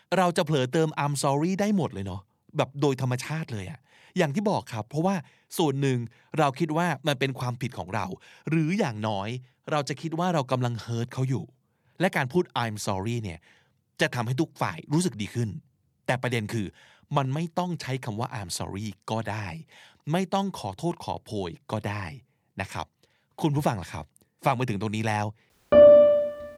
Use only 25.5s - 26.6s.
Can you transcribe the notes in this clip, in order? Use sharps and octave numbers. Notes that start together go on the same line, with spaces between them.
D5